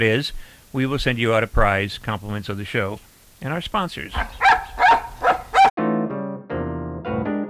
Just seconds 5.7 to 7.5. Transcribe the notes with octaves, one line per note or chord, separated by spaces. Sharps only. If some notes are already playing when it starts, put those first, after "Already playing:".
E3 A3 C#4 D#4 F4 F#4
C#3 G3
E2 C3 F3 A#3 D4
C2 F#2 A2 F#4 B4 F5
G#3 D4 G4 A#4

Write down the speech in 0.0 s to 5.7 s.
is, we will send you out a prize, compliments of the show, and our sponsors.